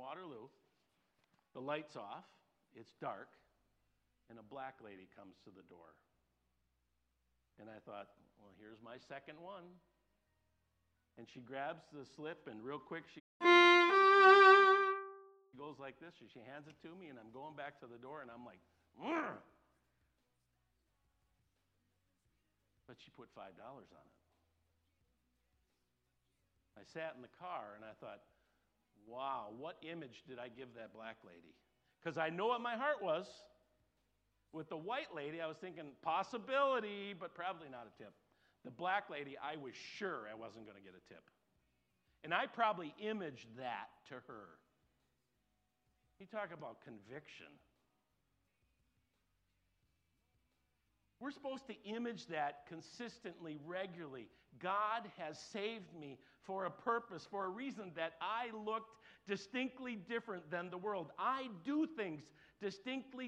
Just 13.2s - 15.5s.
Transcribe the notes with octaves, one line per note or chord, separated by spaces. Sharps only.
F4
G4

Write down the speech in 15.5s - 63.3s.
goes like this, and she hands it to me, and I'm going back to the door, and I'm like, but she put $5 on it. I sat in the car and I thought, wow, what image did I give that black lady? Because I know what my heart was. With the white lady, I was thinking possibility, but probably not a tip. The black lady, I was sure I wasn't going to get a tip. And I probably imaged that to her. You talk about conviction. We're supposed to image that consistently, regularly. God has saved me for a purpose, for a reason that I looked distinctly different than the world. I do things distinctly